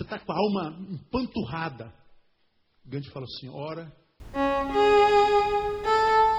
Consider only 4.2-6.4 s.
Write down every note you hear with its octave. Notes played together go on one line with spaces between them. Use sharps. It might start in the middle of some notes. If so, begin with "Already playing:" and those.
C#4
G#4
A4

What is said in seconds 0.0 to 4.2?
está com a alma empanturrada. Gandhi fala assim: ora,